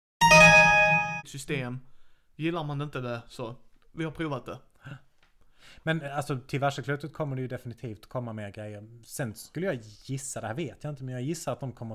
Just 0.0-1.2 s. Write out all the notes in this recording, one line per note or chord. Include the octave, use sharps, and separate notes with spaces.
A#5
D#5
G#5